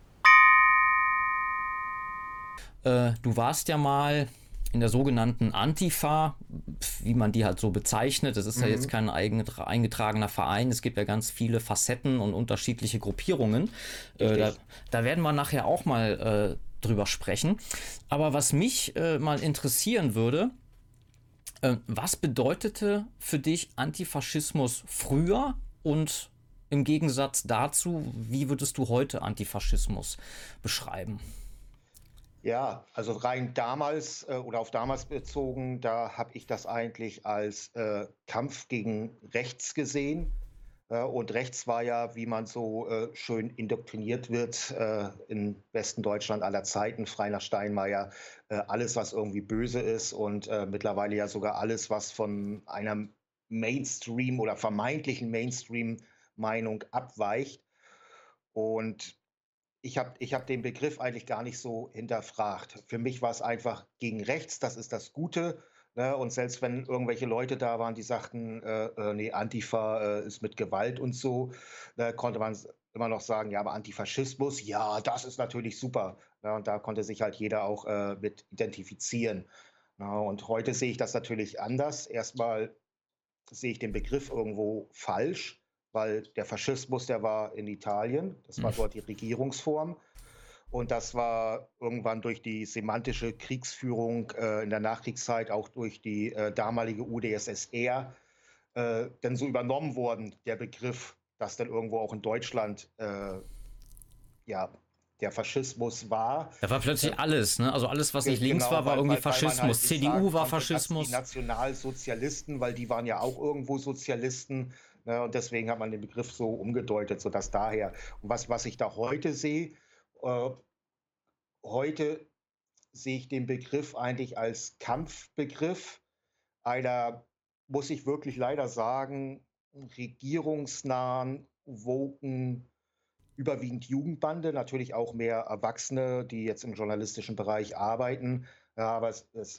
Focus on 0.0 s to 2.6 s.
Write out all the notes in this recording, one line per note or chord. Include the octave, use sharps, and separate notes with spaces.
C6 D#6 A6 A#6 C#7 D7